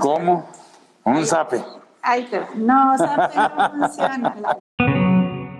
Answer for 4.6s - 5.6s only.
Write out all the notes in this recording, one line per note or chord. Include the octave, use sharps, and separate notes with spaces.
B3
C#3
F#3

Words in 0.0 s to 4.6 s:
¿Cómo? Un zape. Ay, pero no, o sea, funciona.